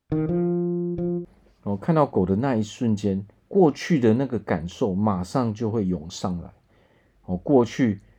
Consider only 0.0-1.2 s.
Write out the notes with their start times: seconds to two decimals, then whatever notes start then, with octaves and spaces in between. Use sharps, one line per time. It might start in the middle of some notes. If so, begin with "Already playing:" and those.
0.12 D#3
0.29 F3
0.98 F3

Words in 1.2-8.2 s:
哦，看到狗的那一瞬间，过去的那个感受马上就会涌上来，哦，过去